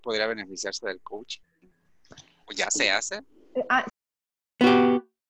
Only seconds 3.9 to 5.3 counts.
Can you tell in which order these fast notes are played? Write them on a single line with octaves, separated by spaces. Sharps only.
B3 F#4 G4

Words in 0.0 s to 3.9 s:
podría beneficiarse del coach? ¿O ya se hace? Ah,